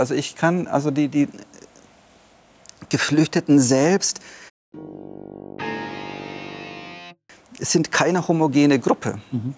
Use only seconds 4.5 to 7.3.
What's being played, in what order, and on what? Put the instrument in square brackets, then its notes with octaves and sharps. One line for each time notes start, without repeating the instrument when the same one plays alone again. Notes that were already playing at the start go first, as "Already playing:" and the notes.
[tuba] G1 [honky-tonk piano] D#3
[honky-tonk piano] A2 D3 [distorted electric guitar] F3 C4 [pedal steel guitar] D#4 G#5 A#5